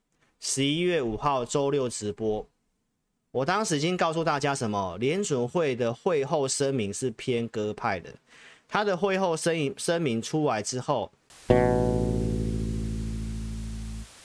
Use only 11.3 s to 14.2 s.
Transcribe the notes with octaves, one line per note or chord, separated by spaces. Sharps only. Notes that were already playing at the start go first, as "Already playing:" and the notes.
A1 B2